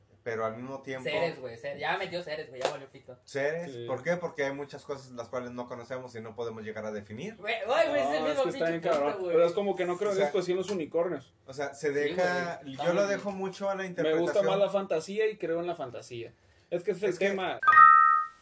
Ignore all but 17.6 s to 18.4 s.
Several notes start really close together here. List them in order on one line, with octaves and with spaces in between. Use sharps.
G6 D#6 A#6 E6